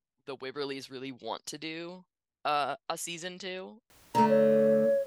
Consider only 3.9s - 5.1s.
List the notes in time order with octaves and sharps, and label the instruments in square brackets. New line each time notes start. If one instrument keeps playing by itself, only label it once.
[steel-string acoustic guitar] D3 A3 [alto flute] A#5
[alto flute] C#5